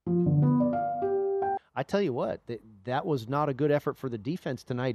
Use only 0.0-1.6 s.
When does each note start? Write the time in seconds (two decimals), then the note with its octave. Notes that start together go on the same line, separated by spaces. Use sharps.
0.06 F3
0.26 D3
0.42 B3
0.60 D5
0.73 F5
1.02 G4
1.42 G5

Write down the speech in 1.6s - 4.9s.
I tell you what, that, that was not a good effort for the defense tonight